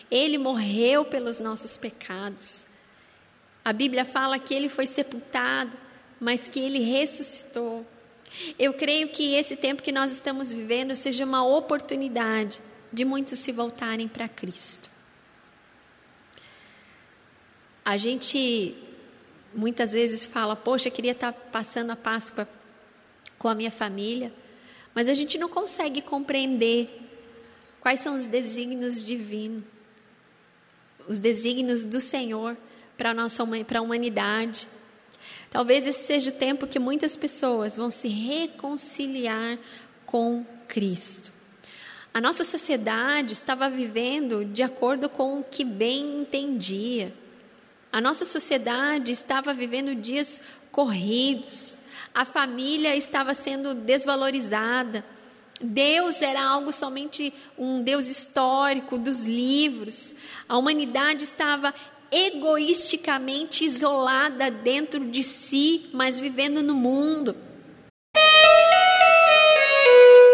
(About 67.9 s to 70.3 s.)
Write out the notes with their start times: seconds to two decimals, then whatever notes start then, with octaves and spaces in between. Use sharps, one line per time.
68.16 D#5
68.44 E5
68.72 F#5
69.01 E5
69.29 D#5
69.58 C#5
69.86 B4